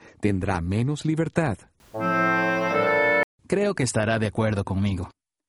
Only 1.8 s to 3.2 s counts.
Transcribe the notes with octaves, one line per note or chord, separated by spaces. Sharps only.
A2 F3 C4
A#2 G3 D4 A4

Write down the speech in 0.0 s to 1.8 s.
tendrá menos libertad.